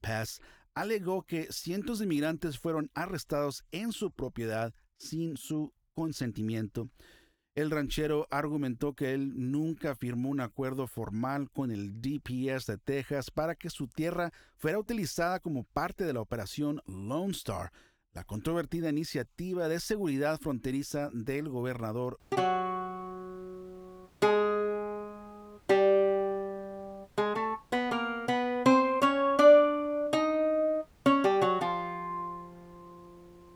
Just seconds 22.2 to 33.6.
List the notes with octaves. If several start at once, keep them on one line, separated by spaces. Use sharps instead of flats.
G4
F#3 F#4
G#3 G#4
G3 G4
G#3 G#4
A3 A4
B3 B4
A#3 A#4
B3 B4
C4 C5
C#4 C#5
D4 D5
D#4 D#5
C#4 C#5
G3 G4
F#3 F#4
F3 F4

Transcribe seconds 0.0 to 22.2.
Pass alegó que cientos de migrantes fueron arrestados en su propiedad sin su consentimiento. El ranchero argumentó que él nunca firmó un acuerdo formal con el DPS de Texas para que su tierra fuera utilizada como parte de la operación Lone Star, la controvertida iniciativa de seguridad fronteriza del gobernador